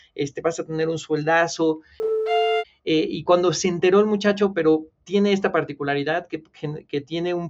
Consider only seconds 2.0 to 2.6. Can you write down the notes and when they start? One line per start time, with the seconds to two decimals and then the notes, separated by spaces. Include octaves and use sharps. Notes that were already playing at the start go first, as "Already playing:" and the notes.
Already playing: A4
2.27 F5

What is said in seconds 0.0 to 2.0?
este, vas a tener un sueldazo.